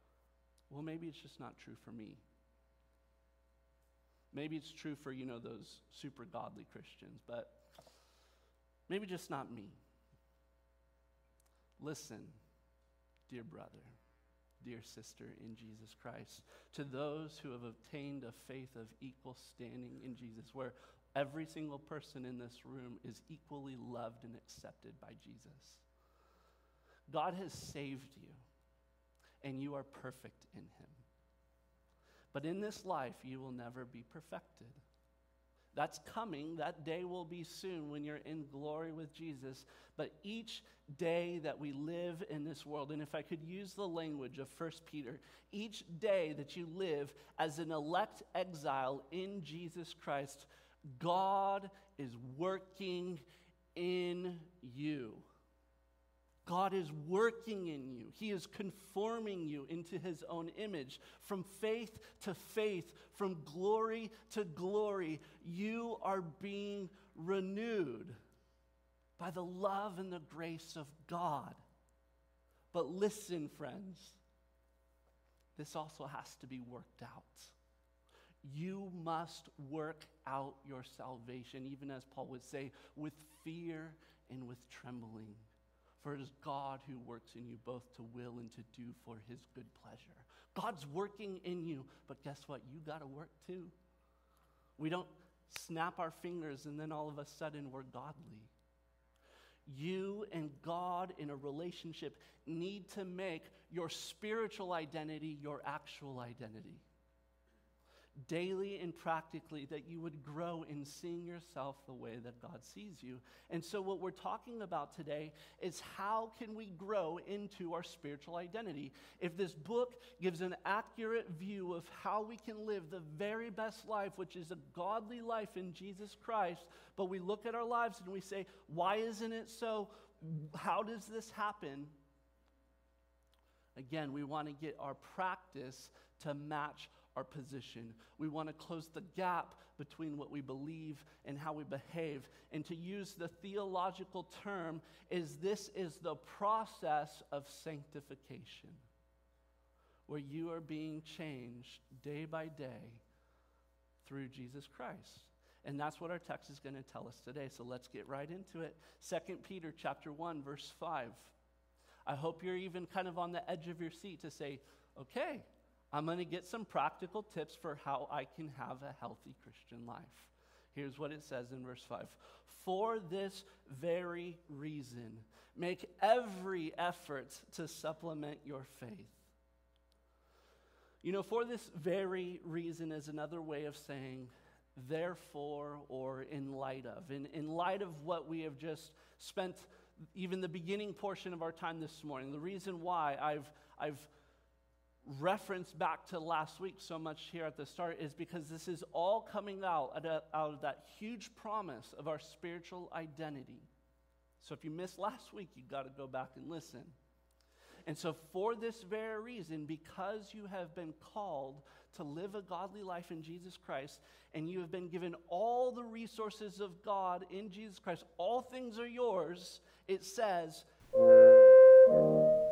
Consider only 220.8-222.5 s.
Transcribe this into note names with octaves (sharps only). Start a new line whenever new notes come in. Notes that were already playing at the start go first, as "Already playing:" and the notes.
A#2 A#3 C5
D#3 G3 A#3 D#5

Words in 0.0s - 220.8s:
well, maybe it's just not true for me. Maybe it's true for, you know, those super godly Christians, but maybe just not me. Listen, dear brother, dear sister in Jesus Christ, to those who have obtained a faith of equal standing in Jesus, where every single person in this room is equally loved and accepted by Jesus. God has saved you, and you are perfect in Him. But in this life, you will never be perfected. That's coming. That day will be soon when you're in glory with Jesus. But each day that we live in this world, and if I could use the language of 1 Peter, each day that you live as an elect exile in Jesus Christ, God is working in you. God is working in you. He is conforming you into His own image. From faith to faith, from glory to glory, you are being renewed by the love and the grace of God. But listen, friends, this also has to be worked out. You must work out your salvation, even as Paul would say, with fear and with trembling. For it is God who works in you both to will and to do for his good pleasure. God's working in you, but guess what? You got to work too. We don't snap our fingers and then all of a sudden we're godly. You and God in a relationship need to make your spiritual identity your actual identity daily and practically that you would grow in seeing yourself the way that God sees you. And so what we're talking about today is how can we grow into our spiritual identity? If this book gives an accurate view of how we can live the very best life, which is a godly life in Jesus Christ, but we look at our lives and we say, why isn't it so? How does this happen? Again, we want to get our practice to match our position. We want to close the gap between what we believe and how we behave. And to use the theological term, is this is the process of sanctification, where you are being changed day by day through Jesus Christ. And that's what our text is going to tell us today. So let's get right into it. 2 Peter chapter 1 verse 5. I hope you're even kind of on the edge of your seat to say, "Okay, I'm going to get some practical tips for how I can have a healthy Christian life. Here's what it says in verse 5 For this very reason, make every effort to supplement your faith. You know, for this very reason is another way of saying, therefore, or in light of. In, in light of what we have just spent, even the beginning portion of our time this morning, the reason why I've, I've reference back to last week so much here at the start is because this is all coming out, out of that huge promise of our spiritual identity. So if you missed last week, you've got to go back and listen. And so, for this very reason, because you have been called to live a godly life in Jesus Christ, and you have been given all the resources of God in Jesus Christ, all things are yours, it says,